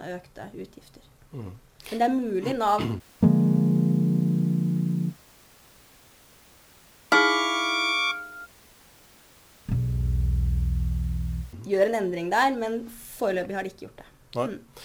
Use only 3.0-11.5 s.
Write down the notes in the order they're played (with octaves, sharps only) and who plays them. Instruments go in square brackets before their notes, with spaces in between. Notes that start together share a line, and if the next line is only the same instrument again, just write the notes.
[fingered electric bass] D3 F3 G#3 A#3
[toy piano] D#4 G#4 [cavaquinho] E4 [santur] F5 [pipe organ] C#6 D6
[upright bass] B1 E2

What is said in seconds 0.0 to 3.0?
økte utgifter. Mm. Men det er mulig Nav